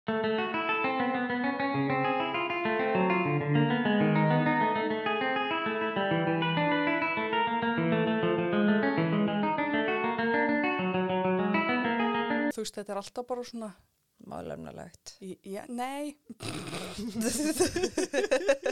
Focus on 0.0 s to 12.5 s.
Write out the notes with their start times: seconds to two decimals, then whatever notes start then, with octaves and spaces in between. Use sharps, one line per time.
0.08 A3
0.24 A3
0.38 F#4
0.54 E4
0.69 A4
0.84 C4
1.00 B3
1.15 B3
1.30 B3
1.44 C#4
1.60 C#4
1.74 C#3
1.90 C4
2.04 G#4
2.20 E4
2.34 F4
2.50 F4
2.65 A3
2.79 C4
2.95 F#3
3.10 F4
3.25 D3
3.41 D3
3.55 A#3
3.70 B3
3.85 G#3
4.00 D#3
4.16 D#4
4.31 B3
4.46 D#4
4.61 A3
4.76 A3
4.90 A3
5.06 G#4
5.21 C4
5.36 G#4
5.51 E4
5.66 A3
5.81 E4
5.96 G3
6.11 E3
6.27 E3
6.42 B4
6.57 D4
6.72 B4
6.87 E4
7.02 E4
7.17 A3
7.33 A#4
7.47 A#3
7.62 A#3
7.78 E3
7.92 A3
8.07 A3
8.23 F3
8.38 F3
8.53 G#3
8.68 A3
8.83 C#4
8.98 E3
9.13 G#3
9.28 G#3
9.43 D#4
9.58 D4
9.74 A3
9.88 F#4
10.04 A#3
10.19 A#3
10.34 D4
10.49 D4
10.64 F#4
10.79 F#3
10.94 F#3
11.10 F#3
11.25 F#3
11.39 G#3
11.54 E4
11.69 B3
11.85 A#3
12.00 G#4
12.14 A#3
12.30 D4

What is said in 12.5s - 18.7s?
þú veist, þetta er alltaf bara svona, málefnalegt. já, nei.